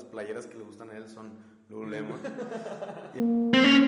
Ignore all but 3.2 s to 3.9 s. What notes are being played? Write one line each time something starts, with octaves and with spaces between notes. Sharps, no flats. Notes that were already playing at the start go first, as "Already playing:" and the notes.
Already playing: A#3
C4
C#4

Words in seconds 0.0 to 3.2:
playeras que le gustan a él son Lululemon. y